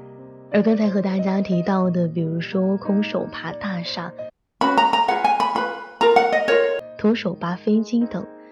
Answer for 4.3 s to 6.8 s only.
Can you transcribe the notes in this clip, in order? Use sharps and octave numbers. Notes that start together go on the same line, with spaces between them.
C#4 F#4 B4 B5
A#5
A#5
F4 G#4 B4 F#5
G#5
B5
F4 B4 B5
F4 A#4 A#5
F#5
D#5
F4 A#4 C#5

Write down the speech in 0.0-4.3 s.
而刚才和大家提到的，比如说空手爬大厦、